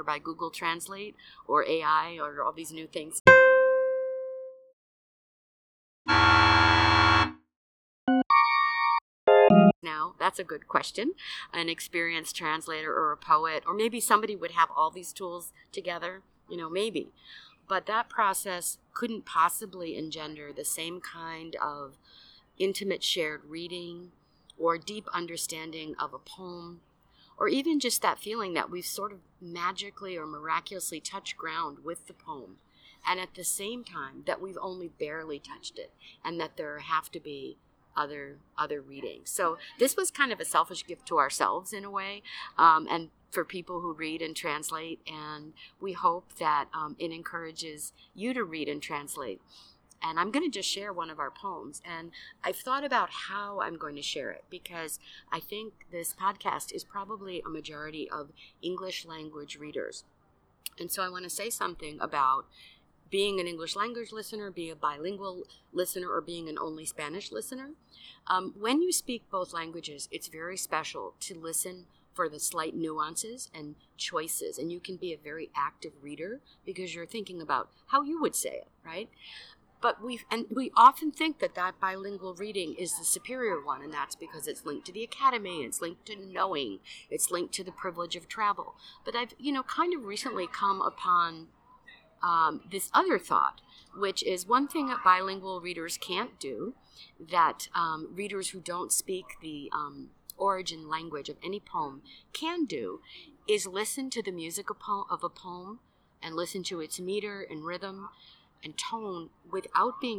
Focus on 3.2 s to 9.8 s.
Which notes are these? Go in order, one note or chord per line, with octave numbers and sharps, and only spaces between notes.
C5
E2 G#2 E4 A5 C#6 F6
C4 F#5
A#5 C#6 D6
G#4 C5 D#5 F5 A5
F3 G3 G#3 D#5 F5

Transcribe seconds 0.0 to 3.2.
by Google Translate or AI or all these new things